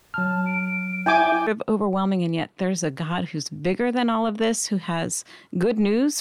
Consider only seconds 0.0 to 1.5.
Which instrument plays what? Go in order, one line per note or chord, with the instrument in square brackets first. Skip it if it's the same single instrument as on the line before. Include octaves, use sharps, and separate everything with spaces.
[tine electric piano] F#3 F6 [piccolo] A5
[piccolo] D7
[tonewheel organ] E4 [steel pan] G5 G#5 D6 [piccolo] G6